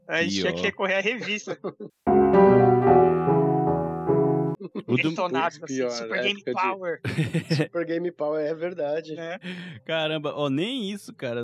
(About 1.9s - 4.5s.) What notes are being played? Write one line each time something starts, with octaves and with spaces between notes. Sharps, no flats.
C#2 F#4
G3 G4
B2
F#4
G4
E2 F#4
C#3 E3
E2
C#3 E3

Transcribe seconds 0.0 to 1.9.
A gente tinha Pior. que recorrer à revista.